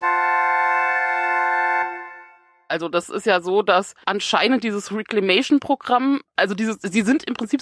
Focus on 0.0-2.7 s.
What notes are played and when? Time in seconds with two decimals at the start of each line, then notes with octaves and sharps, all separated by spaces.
0.02 F4 C5 F#5 A5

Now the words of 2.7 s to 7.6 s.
Also das ist ja so, dass anscheinend dieses Reclamation-Programm, also dieses, sie sind im Prinzip